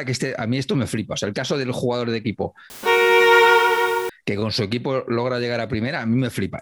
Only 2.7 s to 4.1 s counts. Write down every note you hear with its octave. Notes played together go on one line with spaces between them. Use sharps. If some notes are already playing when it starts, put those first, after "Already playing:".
F#4 A#4